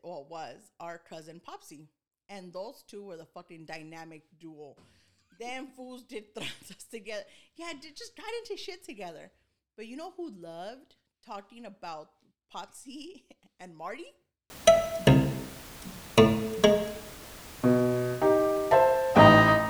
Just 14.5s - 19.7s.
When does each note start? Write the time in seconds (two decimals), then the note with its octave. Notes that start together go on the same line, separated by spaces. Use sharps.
14.68 E5
15.07 C2
16.18 A2
16.64 G#3
17.63 B2
18.22 D#4 G4
18.71 C5 E5 A5
19.16 A1 A2 D#4 G5